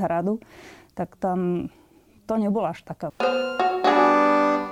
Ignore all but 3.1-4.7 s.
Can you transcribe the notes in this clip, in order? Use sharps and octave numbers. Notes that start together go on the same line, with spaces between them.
B3 C5 F6
F#4
G3 B3 D4 F#4 G#4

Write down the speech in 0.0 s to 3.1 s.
hradu. Tak tam to nebola až taká